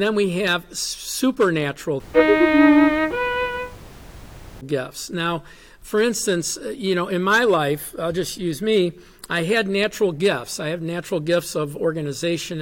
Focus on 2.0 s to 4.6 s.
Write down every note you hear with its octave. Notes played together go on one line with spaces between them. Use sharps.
D#4 B4
G#4
F4
D4
B4